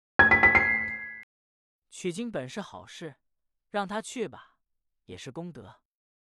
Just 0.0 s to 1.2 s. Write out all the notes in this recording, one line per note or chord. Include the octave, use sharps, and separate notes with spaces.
G#6
B6
B6
C7